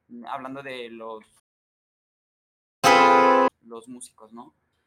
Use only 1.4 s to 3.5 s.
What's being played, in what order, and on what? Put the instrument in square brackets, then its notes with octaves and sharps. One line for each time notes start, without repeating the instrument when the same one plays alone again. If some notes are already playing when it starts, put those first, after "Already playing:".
[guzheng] C4 F4 G#4 A4 B4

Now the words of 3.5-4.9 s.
los músicos, ¿no?